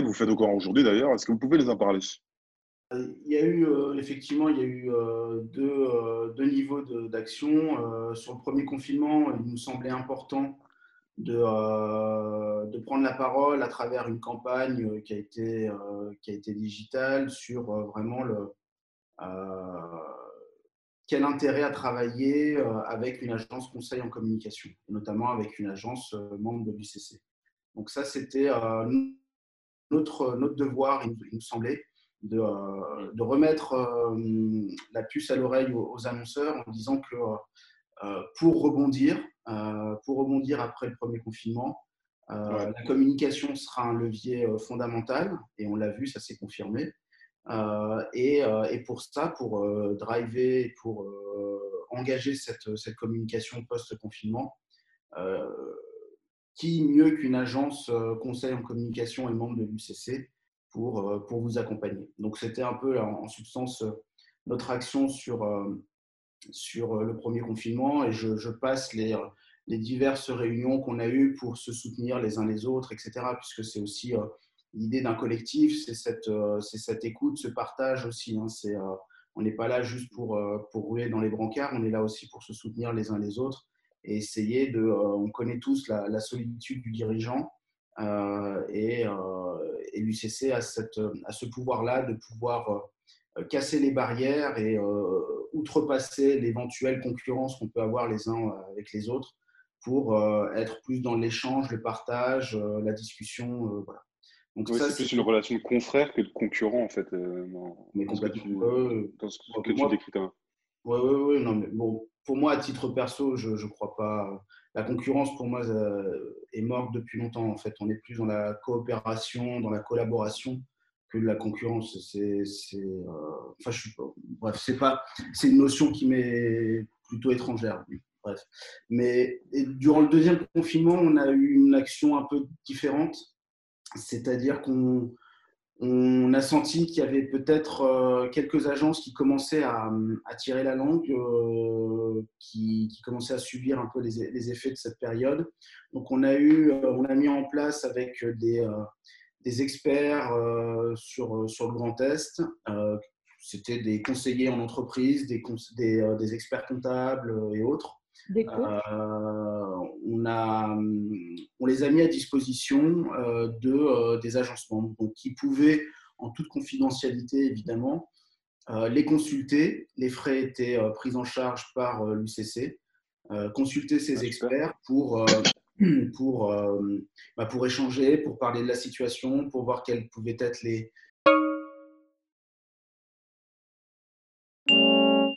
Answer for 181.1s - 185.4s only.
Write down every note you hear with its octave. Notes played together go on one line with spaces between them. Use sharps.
D#4 C#5 C#6 D#6 F6
G3 A3 C#4 F7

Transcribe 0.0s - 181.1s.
Vous faites encore aujourd'hui d'ailleurs. Est-ce que vous pouvez nous en parler? Il y a eu euh, effectivement il y a eu euh, deux, deux, niveaux d'action. Euh, sur le premier confinement, il nous semblait important de, de, prendre la parole à travers une campagne qui a été, qui a été digitale sur vraiment le, quel intérêt à travailler avec une agence conseil en communication, notamment avec une agence membre de l'UCC. Donc ça, c'était notre, notre devoir, il, nous semblait, de, euh, de remettre euh, la puce à l'oreille aux, annonceurs en disant que euh, pour rebondir, pour rebondir après le premier confinement, la communication sera un levier fondamental et on l'a vu, ça s'est confirmé. et, et, pour ça, pour driver, pour engager cette, cette communication post-confinement, qui mieux qu'une agence euh, conseil en communication et membre de l'UCC pour, euh, pour vous accompagner? Donc c'était un peu en substance euh, notre action sur, sur le premier confinement et je, passe les, les, diverses réunions qu'on a eues pour se soutenir les uns les autres, etc. Puisque c'est aussi l'idée d'un collectif, c'est cette, c'est cette écoute, ce partage aussi. Hein. on n'est pas là juste pour, pour rouler dans les brancards, on est là aussi pour se soutenir les uns les autres et essayer de. Euh, on connaît tous la, solitude du dirigeant euh, et, euh, et l'UCC a, cette, a ce pouvoir-là de pouvoir casser les barrières et outrepasser l'éventuelle concurrence qu'on peut avoir les uns avec les autres pour être plus dans l'échange, le partage, la discussion. voilà. Donc ça, c'est plus une relation de confrère que de concurrent en fait. mais complètement. Dans ce que, tu décris Oui, oui, oui. Non, mais bon, pour moi, à titre perso, je ne crois pas. La concurrence, pour moi, euh, est morte depuis longtemps. En fait, on est plus dans la coopération, dans la collaboration que la concurrence. C'est, euh, Bref, c'est pas. C'est une notion qui m'est plutôt étrangère. Bref. Mais durant le deuxième confinement, on a eu une action un peu différente. C'est-à-dire qu'on on a senti qu'il y avait peut-être euh, quelques agences qui commençaient à, tirer la langue, euh, qui, commençaient à subir un peu les, effets de cette période. Donc on a, eu, euh, on a mis en place avec des, experts sur, sur le Grand Est. C'était des conseillers en entreprise, des experts comptables et autres. Euh, on, a, on les a mis à disposition euh, de, euh, des agencements donc, qui pouvaient, en toute confidentialité évidemment, les consulter. Les frais étaient pris en charge par l'UCC. consulter ces ah, experts pour, pour, bah, pour échanger, pour parler de la situation, pour voir quels pouvaient être les,